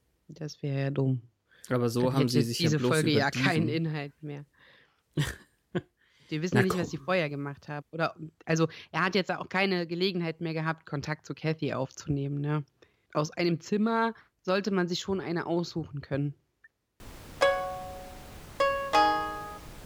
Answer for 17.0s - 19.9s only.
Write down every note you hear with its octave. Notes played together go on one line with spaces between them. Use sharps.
C#5 F#5
C#5
D#3 G#4